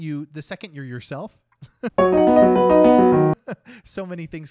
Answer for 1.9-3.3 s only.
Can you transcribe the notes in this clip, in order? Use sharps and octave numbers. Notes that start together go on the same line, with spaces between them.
F#3 C#5
D#4 F#5
B3
D#5
F#3
F#3 B4
D#4
B3
F#3
D#3